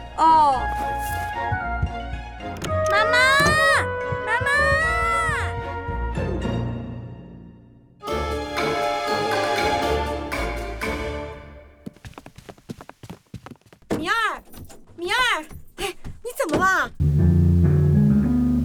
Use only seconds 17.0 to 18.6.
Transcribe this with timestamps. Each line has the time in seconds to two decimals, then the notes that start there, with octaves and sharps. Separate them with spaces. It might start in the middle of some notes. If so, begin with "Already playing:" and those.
Already playing: D#2 D3
17.19 F2 F3
17.64 D3 F#3
17.94 G#3
18.10 D2
18.24 B3